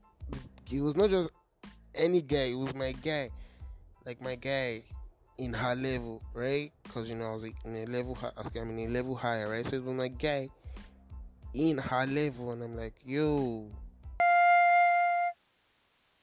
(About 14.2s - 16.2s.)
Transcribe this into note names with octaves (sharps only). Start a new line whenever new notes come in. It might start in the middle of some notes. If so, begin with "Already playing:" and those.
Already playing: F5